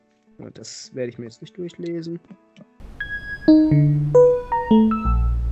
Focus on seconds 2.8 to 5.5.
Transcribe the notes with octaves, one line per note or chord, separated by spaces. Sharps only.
G#6
D#4
D3
B4
A#5
A3
E6
A#1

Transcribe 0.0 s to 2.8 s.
Das werde ich mir jetzt nicht durchlesen.